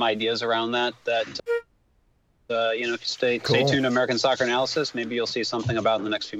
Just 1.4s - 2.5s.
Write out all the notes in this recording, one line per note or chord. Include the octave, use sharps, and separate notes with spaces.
A#4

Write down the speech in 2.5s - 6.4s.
uh, you know, stay cool. stay tuned to American Soccer Analysis. Maybe you'll see something about in the next few